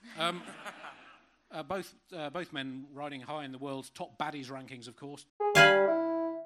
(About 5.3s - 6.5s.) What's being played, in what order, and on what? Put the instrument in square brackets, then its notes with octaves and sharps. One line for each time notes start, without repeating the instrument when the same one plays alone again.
[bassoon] G#4
[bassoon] G3 [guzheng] F5 G#5 B5
[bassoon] E4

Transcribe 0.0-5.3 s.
Um, uh, both, uh, both men riding high in the world's top baddies rankings, of course,